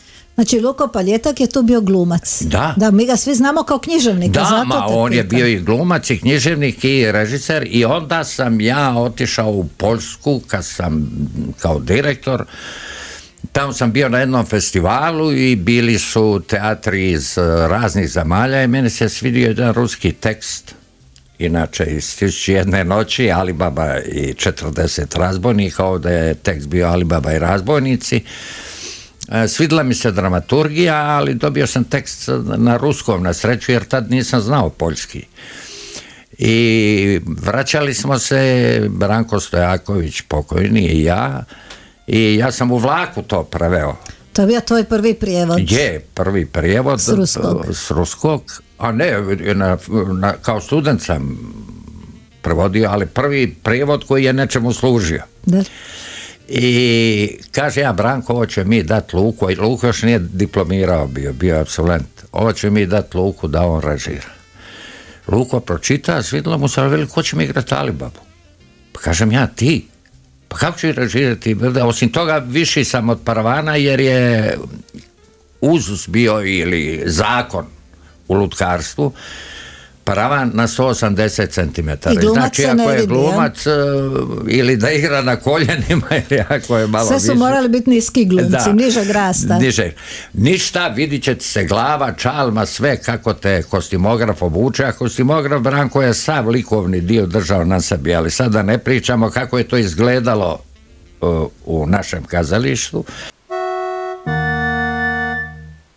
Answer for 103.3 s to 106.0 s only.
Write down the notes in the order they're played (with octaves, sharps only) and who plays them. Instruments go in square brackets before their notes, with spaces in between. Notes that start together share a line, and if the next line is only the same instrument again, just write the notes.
[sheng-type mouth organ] F#4 E5
[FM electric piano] D#2 [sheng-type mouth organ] A#3 F#5 [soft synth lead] A6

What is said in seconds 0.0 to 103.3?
Znači Luko Paljetak je tu bio glumac. Da. Da, mi ga svi znamo kao književnika. Da, zato ma on je bio i glumac i književnik i režiser i onda sam ja otišao u Poljsku kad sam kao direktor tamo sam bio na jednom festivalu i bili su teatri iz eh, raznih zemalja i meni se svidio jedan ruski tekst inače iz tisući jedne noći Alibaba i 40 razbojnika ovdje je tekst bio Alibaba i razbojnici E, Svidla mi se dramaturgija, ali dobio sam tekst na ruskom na sreću jer tad nisam znao poljski. I vraćali smo se, Branko Stojaković pokojni i ja, i ja sam u vlaku to preveo. To je bio tvoj prvi prijevod. Je, prvi prijevod S ruskog. s ruskog, a ne, na, na, kao student sam prevodio, ali prvi prijevod koji je nečemu služio. Da. I kaže ja Branko, ovo će mi dati Luku, i Luku još nije diplomirao bio, bio je absolvent. Ovo će mi dati Luku da on režira. Luko pročita, svidjelo mu se, veli, ko će mi igrati Alibabu? Pa kažem ja, ti. Pa kako ću režirati? Osim toga, viši sam od paravana jer je uzus bio ili zakon u lutkarstvu paravan na 180 cm. Znači, ako je glumac e, ili da igra na koljenima ili ako je malo Sve su više- morali biti niski glumci, da. nižeg rasta. Niže. Ništa, vidit će se glava, čalma, sve kako te kostimograf obuče, a kostimograf Branko je sav likovni dio držao na sebi, ali sada ne pričamo kako je to izgledalo uh, u našem kazalištu